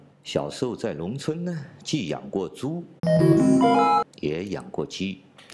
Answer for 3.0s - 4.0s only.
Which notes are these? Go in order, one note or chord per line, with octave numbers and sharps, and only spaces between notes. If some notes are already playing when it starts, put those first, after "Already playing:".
E3 D#5
D3 E4 F#4
G#3 C4
A#4 F5 B5
G#5 E6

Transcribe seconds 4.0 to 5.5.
也养过鸡。